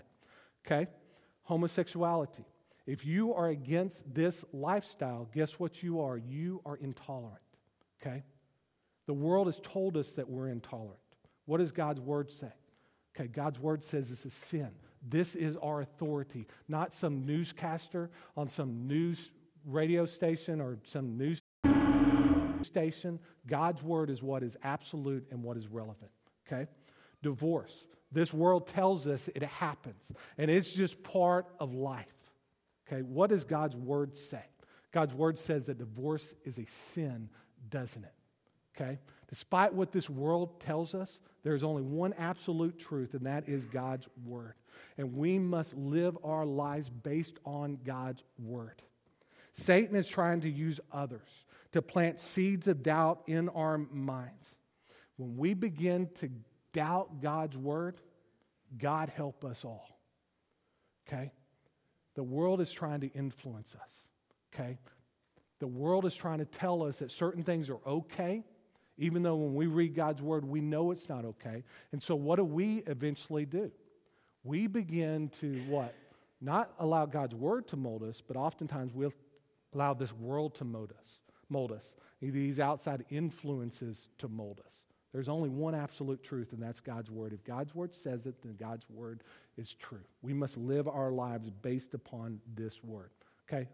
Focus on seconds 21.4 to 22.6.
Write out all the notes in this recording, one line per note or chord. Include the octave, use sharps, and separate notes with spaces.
E1 C#4 D4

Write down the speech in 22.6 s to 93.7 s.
station. God's word is what is absolute and what is relevant. Okay? Divorce. This world tells us it happens, and it's just part of life. Okay, what does God's word say? God's word says that divorce is a sin, doesn't it? Okay? Despite what this world tells us, there's only one absolute truth, and that is God's word. And we must live our lives based on God's word. Satan is trying to use others to plant seeds of doubt in our minds. When we begin to doubt God's word, God help us all. Okay? The world is trying to influence us. Okay? The world is trying to tell us that certain things are okay, even though when we read God's word, we know it's not okay. And so, what do we eventually do? We begin to what? Not allow God's word to mold us, but oftentimes we'll allow this world to mold us, mold us. These outside influences to mold us. There's only one absolute truth, and that's God's word. If God's word says it, then God's word is true. We must live our lives based upon this word. Okay,